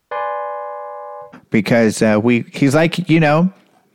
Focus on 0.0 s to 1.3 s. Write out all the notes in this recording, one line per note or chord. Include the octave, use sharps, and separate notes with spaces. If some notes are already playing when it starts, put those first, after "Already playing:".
B4 D5 G#5 C6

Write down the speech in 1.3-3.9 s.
because we he's like you know